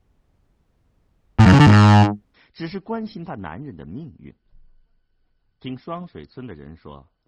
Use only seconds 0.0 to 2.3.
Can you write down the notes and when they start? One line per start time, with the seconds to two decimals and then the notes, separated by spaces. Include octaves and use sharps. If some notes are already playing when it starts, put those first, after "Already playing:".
1.39 A2
1.46 F#2
1.53 C#3
1.60 D3
1.66 G#2